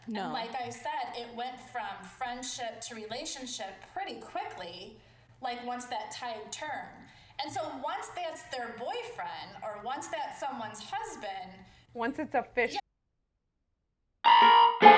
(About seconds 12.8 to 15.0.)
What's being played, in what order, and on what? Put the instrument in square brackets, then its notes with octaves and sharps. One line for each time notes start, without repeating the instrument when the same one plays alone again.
[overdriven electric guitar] A#5 B5
[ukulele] A#4
[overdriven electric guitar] E3 C5 [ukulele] A4 G#5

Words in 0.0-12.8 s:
No. And like I said, it went from friendship to relationship pretty quickly, like once that tide turned. And so once that's their boyfriend or once that's someone's husband, Once it's official.